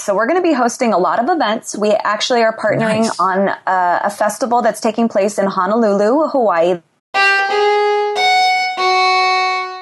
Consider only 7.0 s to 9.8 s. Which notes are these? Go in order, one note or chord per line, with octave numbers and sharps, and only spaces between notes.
G4
G#4
F#5
F#4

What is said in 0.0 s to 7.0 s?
So we're going to be hosting a lot of events. We actually are partnering nice. on a, a festival that's taking place in Honolulu, Hawaii